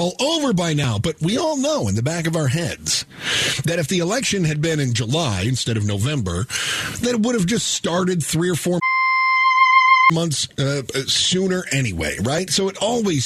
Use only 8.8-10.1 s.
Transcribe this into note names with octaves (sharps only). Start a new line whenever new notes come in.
C6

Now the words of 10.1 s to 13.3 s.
months uh, sooner anyway, right? So it always